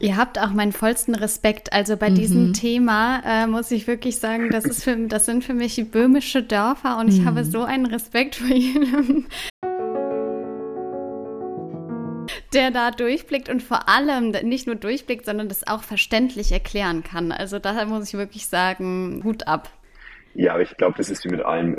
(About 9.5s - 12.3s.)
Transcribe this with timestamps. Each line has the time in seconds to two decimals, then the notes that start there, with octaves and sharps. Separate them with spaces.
9.63 F#4
9.79 A3
9.95 C#4
10.11 A3
10.27 F#4
10.43 A3
10.59 A3
10.76 F#4
10.93 C#4
11.08 A3
11.25 A3
11.41 F#4
11.57 E3
11.73 E3
11.89 A#3
12.05 E3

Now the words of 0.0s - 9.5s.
Ihr habt auch meinen vollsten Respekt. Also bei mhm. diesem Thema äh, muss ich wirklich sagen, das ist für, das sind für mich böhmische Dörfer und ich mhm. habe so einen Respekt vor jedem,